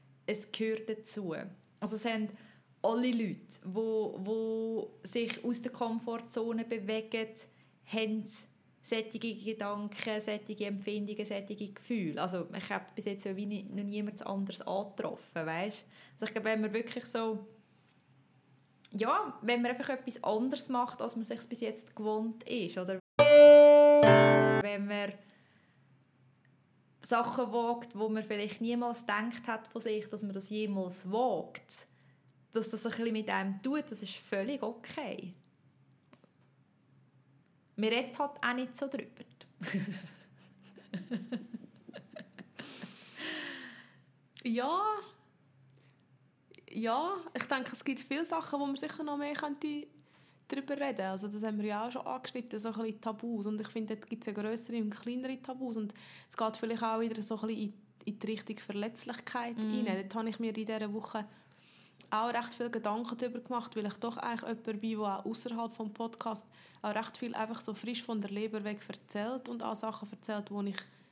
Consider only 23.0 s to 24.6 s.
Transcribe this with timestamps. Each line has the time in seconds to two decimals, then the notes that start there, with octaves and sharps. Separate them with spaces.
23.19 D4
24.03 C3 A3